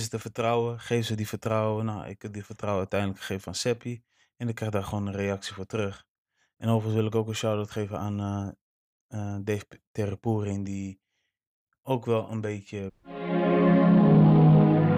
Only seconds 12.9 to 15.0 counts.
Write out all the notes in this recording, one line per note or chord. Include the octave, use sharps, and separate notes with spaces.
F3 G#3 C#4 F4
D#3 G#3 B3
G#2 F3 B3 F4